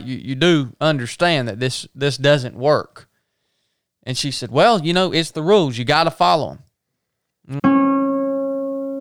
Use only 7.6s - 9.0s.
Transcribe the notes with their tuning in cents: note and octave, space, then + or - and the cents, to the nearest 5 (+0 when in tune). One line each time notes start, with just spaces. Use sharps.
C#4 -25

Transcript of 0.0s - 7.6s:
You you do understand that this this doesn't work." And she said, "Well, you know, it's the rules. You got to follow them." And